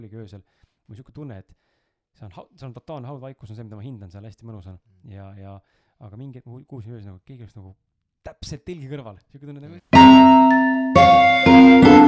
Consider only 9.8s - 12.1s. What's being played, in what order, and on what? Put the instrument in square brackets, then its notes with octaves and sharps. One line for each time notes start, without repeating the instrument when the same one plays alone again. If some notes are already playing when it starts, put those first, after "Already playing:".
[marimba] C4 [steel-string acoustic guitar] E5 A#5
[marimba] A6
[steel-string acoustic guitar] C#5 [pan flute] F5
[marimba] C4 F4 [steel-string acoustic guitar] A#4
[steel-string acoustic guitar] B3 A4 [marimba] D4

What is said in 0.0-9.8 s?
oligi öösel, mul siuke tunne, et see on, see on totaalne haudvaikus on see, mida ma hindan seal, hästi mõnus on. Ja, ja aga mingi hetk ma kuulsin öösel nagu keegi oleks nagu täpselt telgi kõrval, siuke tunne nagu Mm.